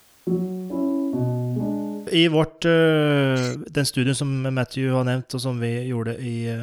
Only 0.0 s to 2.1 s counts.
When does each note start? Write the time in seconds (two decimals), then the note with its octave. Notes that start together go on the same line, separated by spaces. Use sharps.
0.27 F#3
0.70 C#4 E4
1.13 B2
1.56 G#3 D4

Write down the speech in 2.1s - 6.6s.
i vårt uh, Den studien som Matthew har nevnt, og som vi gjorde i